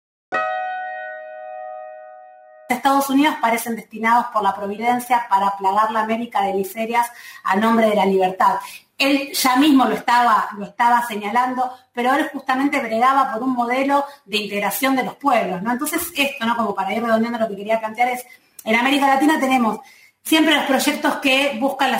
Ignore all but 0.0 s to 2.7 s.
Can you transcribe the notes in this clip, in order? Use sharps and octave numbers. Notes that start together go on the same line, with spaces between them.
D#5 F#5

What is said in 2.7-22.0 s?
Estados Unidos parecen destinados por la providencia para plagar la América de miserias a nombre de la libertad. Él ya mismo lo estaba, lo estaba señalando, pero él justamente bregaba por un modelo de integración de los pueblos, ¿no? Entonces esto, ¿no? Como para ir redondeando lo que quería plantear es, en América Latina tenemos siempre los proyectos que buscan la